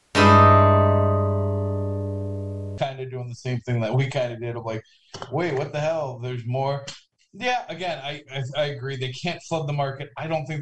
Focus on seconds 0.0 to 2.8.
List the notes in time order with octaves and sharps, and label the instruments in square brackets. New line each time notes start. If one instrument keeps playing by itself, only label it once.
[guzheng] G2 G#3 D#4 E4